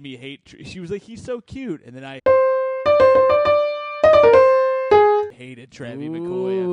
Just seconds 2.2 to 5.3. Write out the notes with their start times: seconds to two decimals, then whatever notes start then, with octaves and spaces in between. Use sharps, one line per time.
2.26 C5
2.86 D5
3.00 C5
3.15 C5
3.30 D5
3.45 D5
4.04 D#5
4.13 D5
4.23 A#4
4.33 C5
4.91 G#4